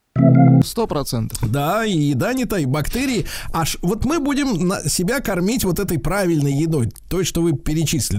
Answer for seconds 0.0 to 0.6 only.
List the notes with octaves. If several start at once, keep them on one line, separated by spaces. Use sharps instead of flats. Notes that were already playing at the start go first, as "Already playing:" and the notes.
C3 E3 A3 C4 E5
F5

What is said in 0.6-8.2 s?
сто процентов. да, и еда не та, и бактерии. Аж вот мы будем себя кормить вот этой правильной едой, той, что вы перечислили.